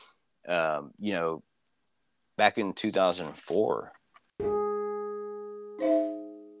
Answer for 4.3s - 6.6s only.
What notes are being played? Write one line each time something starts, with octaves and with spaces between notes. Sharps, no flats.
G#4
D#4 C5 E5